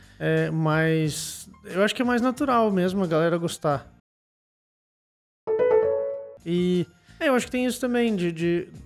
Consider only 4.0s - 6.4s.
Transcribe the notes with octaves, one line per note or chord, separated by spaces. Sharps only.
A4
B4
A4
C#5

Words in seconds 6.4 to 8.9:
E é, eu acho que tem isso também de. de-